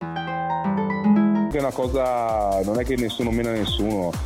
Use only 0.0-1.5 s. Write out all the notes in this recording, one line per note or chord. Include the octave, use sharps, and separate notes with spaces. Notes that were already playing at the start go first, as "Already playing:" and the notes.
E2
G5
C5
A#5
G2
A4
B5
G#3
E4
A#4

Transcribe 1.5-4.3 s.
che è una cosa, non è che nessuno mena nessuno,